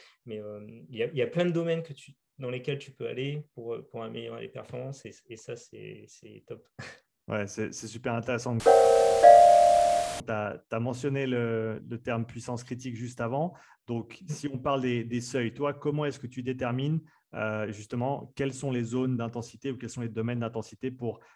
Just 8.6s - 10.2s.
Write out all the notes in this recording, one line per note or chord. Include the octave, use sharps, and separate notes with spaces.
A#4 C5 C#5 E5 F#5 G5
D5 D#5 F5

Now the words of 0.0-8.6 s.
mais euh, il y, a, y, a, plein de domaines que tu, dans lesquels tu peux aller pour, pour améliorer les performances, et, et ça, c'est top. Ouais, c'est super intéressant.